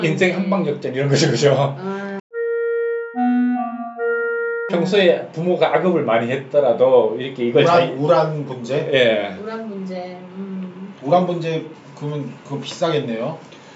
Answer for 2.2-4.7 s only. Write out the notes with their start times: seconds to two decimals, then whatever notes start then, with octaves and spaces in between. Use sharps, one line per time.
2.33 A#4
3.16 B3
3.57 A#3
3.71 A#3
3.99 A#4